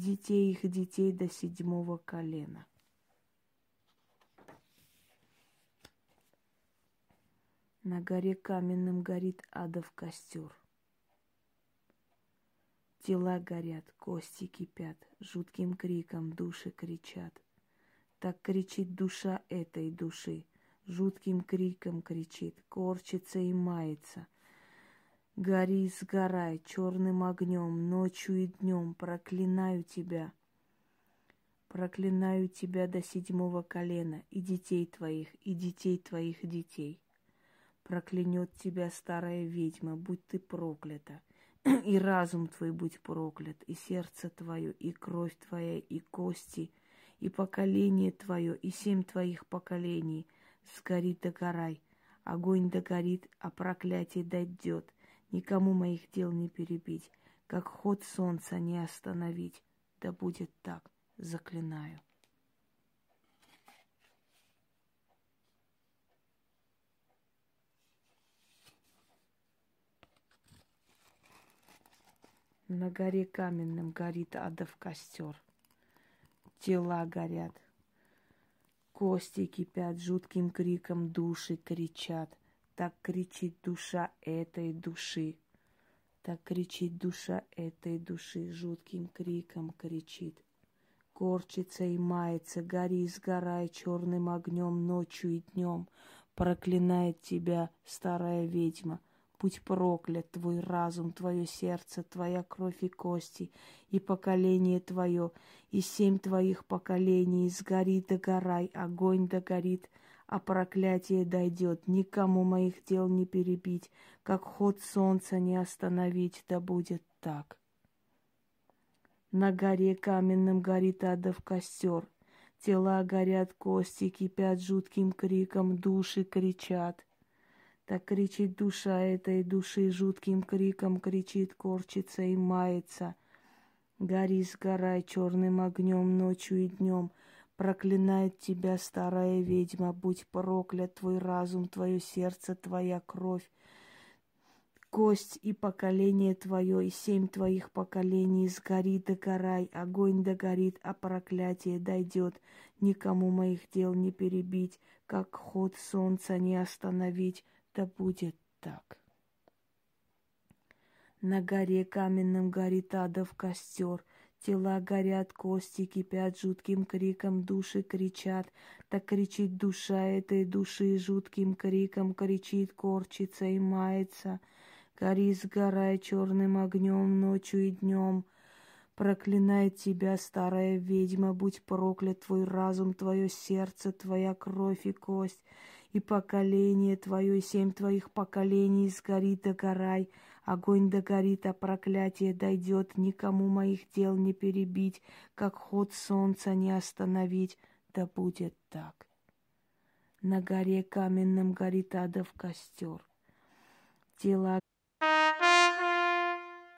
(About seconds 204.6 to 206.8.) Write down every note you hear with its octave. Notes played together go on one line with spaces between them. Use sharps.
D#4
F4
F4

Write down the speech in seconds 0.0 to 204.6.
детей их детей до седьмого колена. На горе каменным горит адов костер. Тела горят, кости кипят, жутким криком души кричат. Так кричит душа этой души, жутким криком кричит, корчится и мается. Гори, сгорай черным огнем, ночью и днем, проклинаю тебя. Проклинаю тебя до седьмого колена, и детей твоих, и детей твоих детей. Проклянет тебя старая ведьма, будь ты проклята. И разум твой будь проклят, и сердце твое, и кровь твоя, и кости, и поколение твое, и семь твоих поколений. Сгорит догорай, огонь догорит, а проклятие дойдет. Никому моих дел не перебить, как ход солнца не остановить. Да будет так, заклинаю. На горе каменном горит адов костер. Тела горят, кости кипят, жутким криком души кричат. Так кричит душа этой души. Так кричит душа этой души, жутким криком кричит. Корчится и мается, гори, сгорай черным огнем ночью и днем. Проклинает тебя старая ведьма, Будь проклят твой разум, твое сердце, твоя кровь и кости, и поколение твое, и семь твоих поколений, сгори догорай, огонь догорит, а проклятие дойдет, никому моих дел не перебить, как ход солнца не остановить, да будет так. На горе каменном горит адов костер, тела горят, кости кипят жутким криком, души кричат. Так кричит душа этой души, жутким криком кричит, корчится и мается. Гори, сгорай черным огнем ночью и днем. Проклинает тебя старая ведьма, будь проклят твой разум, твое сердце, твоя кровь кость и поколение твое, и семь твоих поколений сгори догорай, огонь догорит, а проклятие дойдет, никому моих дел не перебить, как ход солнца не остановить, да будет так. На горе каменном горит адов костер, Тела горят, кости кипят, жутким криком души кричат. Так кричит душа этой души, жутким криком кричит, корчится и мается. Гори, сгорая черным огнем ночью и днем. Проклинает тебя, старая ведьма, будь проклят твой разум, твое сердце, твоя кровь и кость, и поколение твое, и семь твоих поколений сгорит догорай, огонь догорит, а проклятие дойдет, никому моих дел не перебить, как ход солнца не остановить, да будет так. На горе каменном горит адов костер. Тела